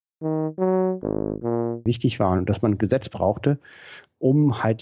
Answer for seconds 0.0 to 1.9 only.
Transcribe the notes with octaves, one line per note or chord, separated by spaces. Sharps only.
D#3
F#3
G#1
A#2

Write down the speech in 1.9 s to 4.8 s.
wichtig waren und dass man ein Gesetz brauchte, um halt